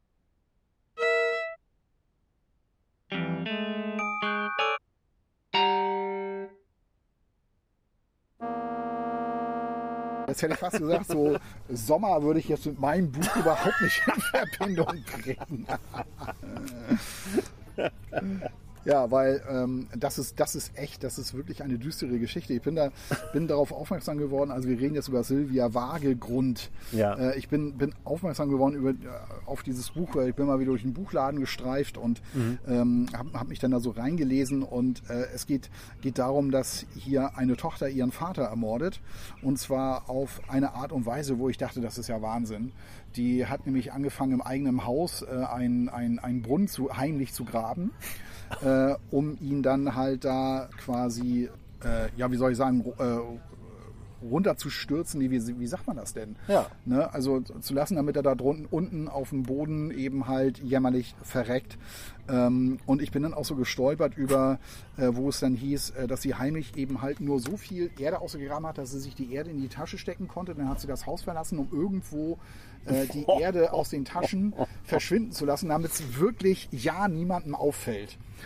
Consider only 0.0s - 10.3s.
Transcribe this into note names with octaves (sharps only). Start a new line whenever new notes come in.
A#4 E5
F2 E3 G3
G#3 A3
G#5 D#6 D7
G#3 C#6 F#6 G6
A4 C#5 D5 G#5 D6 E6 D7
G3 F#5 A#5
E2 A#3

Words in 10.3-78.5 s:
Jetzt hätte ich fast gesagt, so Sommer würde ich jetzt mit meinem Buch überhaupt nicht in Verbindung bringen. Ja, weil ähm, das ist das ist echt, das ist wirklich eine düstere Geschichte. Ich bin da bin darauf aufmerksam geworden. Also wir reden jetzt über Silvia Wagegrund. Ja. Äh, ich bin bin aufmerksam geworden über äh, auf dieses Buch. Ich bin mal wieder durch den Buchladen gestreift und ähm, habe hab mich dann da so reingelesen und äh, es geht geht darum, dass hier eine Tochter ihren Vater ermordet und zwar auf eine Art und Weise, wo ich dachte, das ist ja Wahnsinn. Die hat nämlich angefangen im eigenen Haus äh, einen ein, Brunnen zu heimlich zu graben äh, um ihn dann halt da quasi, äh, ja, wie soll ich sagen, äh, runterzustürzen, nee, wie, wie sagt man das denn? Ja. Ne? Also zu lassen, damit er da drunten unten auf dem Boden eben halt jämmerlich verreckt. Ähm, und ich bin dann auch so gestolpert über, äh, wo es dann hieß, äh, dass sie heimlich eben halt nur so viel Erde ausgegraben hat, dass sie sich die Erde in die Tasche stecken konnte. Dann hat sie das Haus verlassen, um irgendwo äh, die Erde aus den Taschen verschwinden zu lassen, damit es wirklich ja niemandem auffällt.